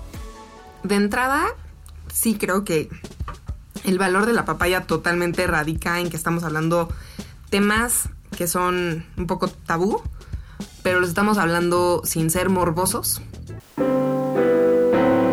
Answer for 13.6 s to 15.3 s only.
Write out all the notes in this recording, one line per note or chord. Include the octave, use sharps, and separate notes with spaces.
D3 G3 C4
G3 B3 E4 B4
A2 F#3 C4 F#4 B4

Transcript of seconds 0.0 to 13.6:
De entrada, sí creo que el valor de la papaya totalmente radica en que estamos hablando temas que son un poco tabú, pero los estamos hablando sin ser morbosos